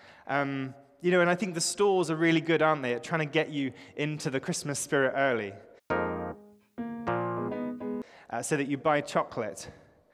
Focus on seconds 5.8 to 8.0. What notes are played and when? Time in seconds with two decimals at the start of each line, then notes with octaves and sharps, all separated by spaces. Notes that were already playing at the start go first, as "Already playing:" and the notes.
5.90 F2 F3 G#3 A#3 D#4 A#4
6.78 A#3
7.07 A#2 F3 A#3
7.36 G#3 B3
7.51 B3 D#4
7.80 G#3 B3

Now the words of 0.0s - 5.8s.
Um, you know, and I think the stores are really good, aren't they, at trying to get you into the Christmas spirit early